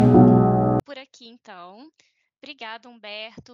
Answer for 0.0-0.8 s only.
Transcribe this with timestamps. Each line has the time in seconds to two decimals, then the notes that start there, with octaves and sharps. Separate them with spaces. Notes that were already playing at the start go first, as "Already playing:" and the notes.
Already playing: B1 B2 G#3
0.14 B1